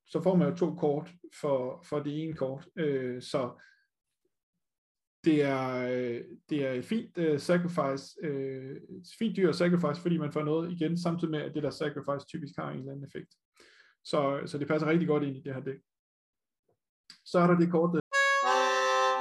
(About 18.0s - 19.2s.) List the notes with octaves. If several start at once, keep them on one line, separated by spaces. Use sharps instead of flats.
C#5
C4 G4 A5